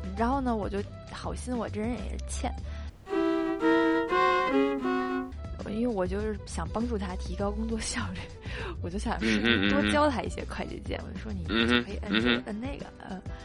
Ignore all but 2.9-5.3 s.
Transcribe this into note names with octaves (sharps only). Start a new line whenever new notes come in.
E4 G4
E4 A#4
F#4 C5
C#4 G#4
C4 F#4